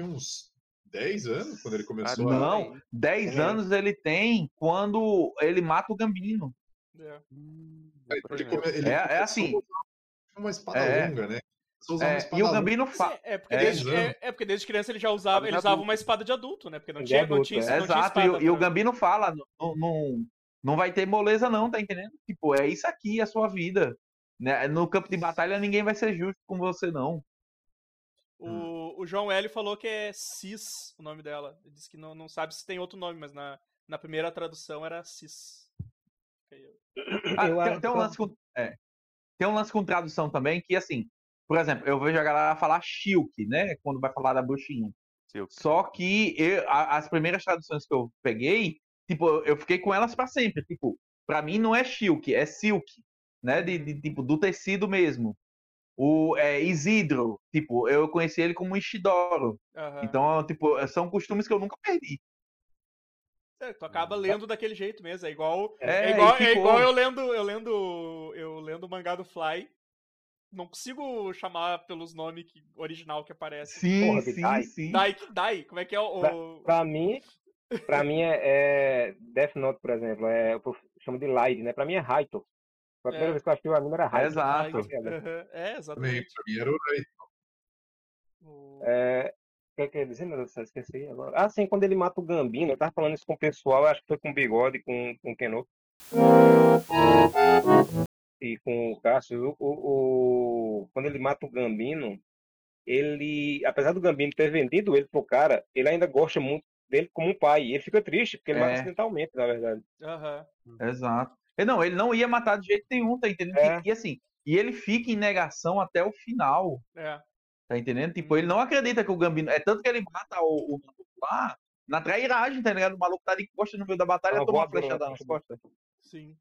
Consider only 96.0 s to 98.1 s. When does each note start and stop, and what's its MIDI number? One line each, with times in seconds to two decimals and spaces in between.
96.14 96.75 52
96.14 96.75 55
96.14 96.75 58
96.14 96.75 60
96.14 96.75 70
96.91 97.25 41
96.91 97.25 46
96.91 97.25 51
96.91 97.25 64
96.91 97.25 80
96.91 97.25 82
97.36 97.57 41
97.36 97.57 68
97.36 97.57 77
97.36 97.57 78
97.36 97.57 81
97.65 97.80 45
97.65 97.80 49
97.65 97.80 52
97.65 97.80 56
97.65 97.80 63
97.65 97.80 66
97.90 98.02 40
97.90 98.02 45
97.90 98.02 52